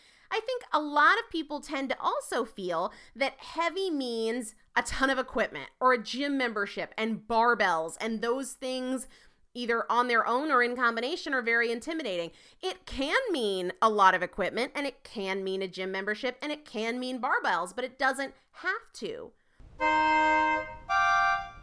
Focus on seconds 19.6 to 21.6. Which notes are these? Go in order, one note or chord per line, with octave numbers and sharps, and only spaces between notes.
D#4 C5 C6
F5 G5 D6